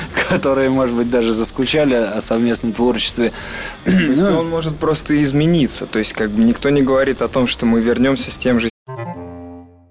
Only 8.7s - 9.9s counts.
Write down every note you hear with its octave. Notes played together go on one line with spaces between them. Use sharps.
C3
A#2
F3
F2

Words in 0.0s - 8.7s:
которые, может быть, даже заскучали о совместном творчестве. То есть он может просто измениться. То есть, как бы никто не говорит о том, что мы вернемся с тем же